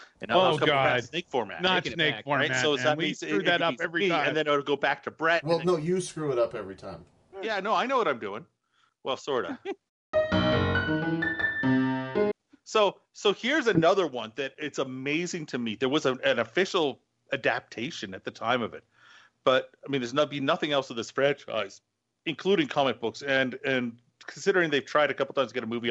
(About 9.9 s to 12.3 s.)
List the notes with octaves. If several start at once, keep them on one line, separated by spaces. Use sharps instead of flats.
D#5
B1
F#1
F#6
D#3
E3
A6
A6
C3
G#3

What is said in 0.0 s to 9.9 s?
And Oh, I'm coming back to God. snake format. Not snake back, format. right, so man. that we means screw it- that it up every me, time. and then it'll go back to Brett. Well, and no, you screw it up every time. Yeah, no, I know what I'm doing. Well, sort of.